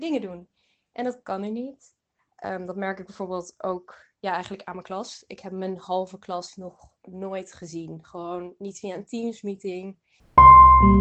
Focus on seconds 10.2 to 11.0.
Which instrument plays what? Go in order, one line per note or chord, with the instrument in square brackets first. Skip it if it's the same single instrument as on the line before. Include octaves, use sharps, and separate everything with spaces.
[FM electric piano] C2 [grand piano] C6
[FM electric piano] A#2 G3